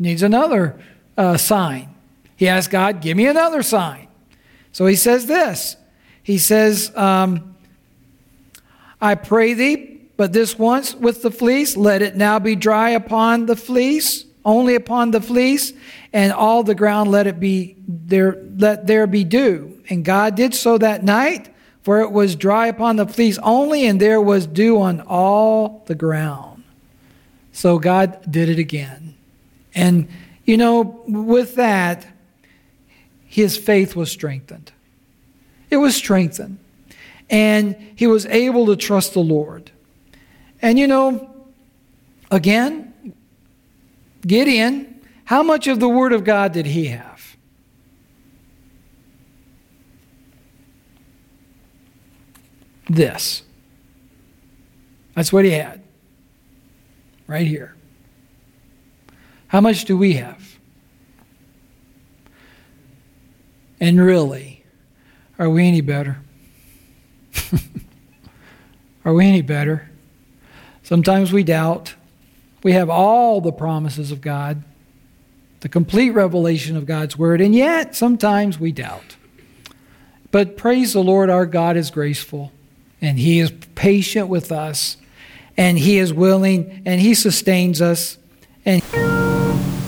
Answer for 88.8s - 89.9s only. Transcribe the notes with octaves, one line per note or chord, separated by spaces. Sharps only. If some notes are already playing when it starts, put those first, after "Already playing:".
F#1 A#2 D3 A#4